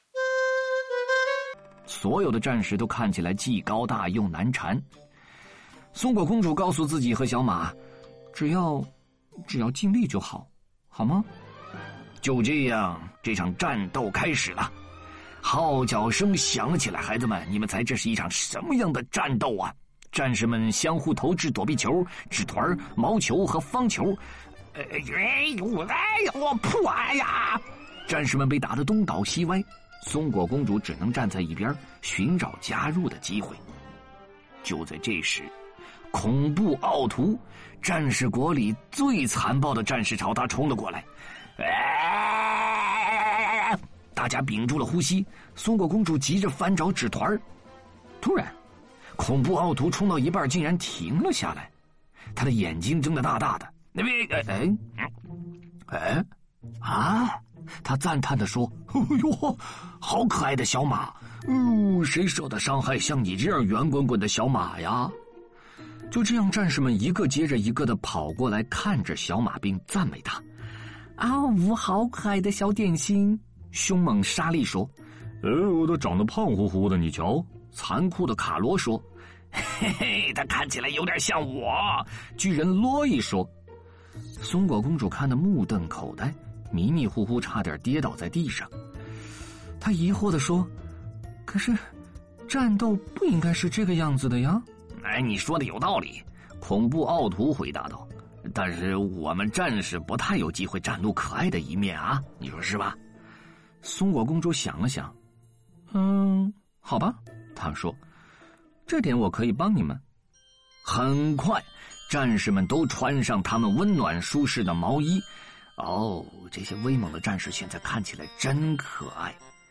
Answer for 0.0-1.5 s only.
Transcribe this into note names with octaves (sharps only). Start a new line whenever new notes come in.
C5
B4
C5
C#5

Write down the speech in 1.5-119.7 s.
所有的战士都看起来既高大又难缠。松果公主告诉自己和小马：“只要，只要尽力就好，好吗？”就这样，这场战斗开始了。号角声响了起来，孩子们，你们猜这是一场什么样的战斗啊？战士们相互投掷躲避球、纸团、毛球和方球。哎呦，哎呦，我噗！哎呀！战士们被打得东倒西歪。松果公主只能站在一边寻找加入的机会。就在这时，恐怖奥图，战士国里最残暴的战士朝他冲了过来。大家屏住了呼吸。松果公主急着翻找纸团突然，恐怖奥图冲到一半，竟然停了下来，他的眼睛睁得大大的。那边，哎，哎哎，啊！他赞叹的说：“哎呦，好可爱的小马！哦，谁舍得伤害像你这样圆滚滚的小马呀？”就这样，战士们一个接着一个的跑过来，看着小马，并赞美他：“阿五，好可爱的小点心！”凶猛沙利说：“呃，我都长得胖乎乎的，你瞧。”残酷的卡罗说：“嘿嘿，他看起来有点像我。”巨人洛伊说：“松果公主看得目瞪口呆。”迷迷糊糊，差点跌倒在地上。他疑惑的说：“可是，战斗不应该是这个样子的呀？”哎，你说的有道理。恐怖奥图回答道：“但是我们战士不太有机会展露可爱的一面啊，你说是吧？”松果公主想了想：“嗯，好吧。”她说：“这点我可以帮你们。”很快，战士们都穿上他们温暖舒适的毛衣。哦，这些威猛的战士现在看起来真可爱，